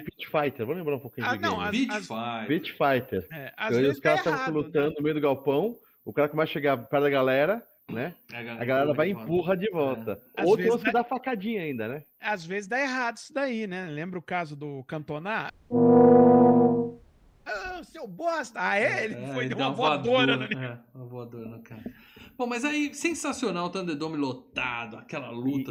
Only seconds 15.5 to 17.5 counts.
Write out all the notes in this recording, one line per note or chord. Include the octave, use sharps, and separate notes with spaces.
A#2 E3 A#3 B3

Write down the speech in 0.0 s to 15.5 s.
Pit Fighter. Vamos lembrar um pouquinho Ah, de não, game. Pit Fighter. É, às Então, vezes os caras tá estavam errado, lutando no meio do galpão, o cara começa a chegar perto da galera, né? A galera vai e empurra de volta. Às Ou vezes tem uns que dá- dá facadinha ainda, né? Às vezes dá errado isso daí, né? Lembra o caso do Cantona?